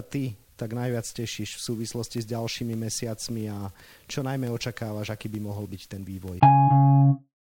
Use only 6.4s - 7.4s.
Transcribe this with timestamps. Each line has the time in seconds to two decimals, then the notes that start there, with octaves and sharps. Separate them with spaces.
6.43 C#3 G#5
6.70 C#3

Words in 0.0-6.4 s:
ty tak najviac tešíš v súvislosti s ďalšími mesiacmi a čo najmä očakávaš, aký by mohol byť ten vývoj